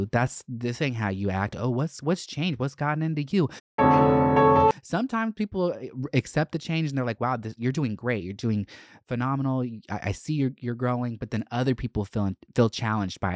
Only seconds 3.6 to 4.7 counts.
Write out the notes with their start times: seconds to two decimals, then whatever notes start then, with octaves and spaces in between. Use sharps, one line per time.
3.78 F1 F2 D3 A4 C#5
4.36 A4 C#5
4.56 A4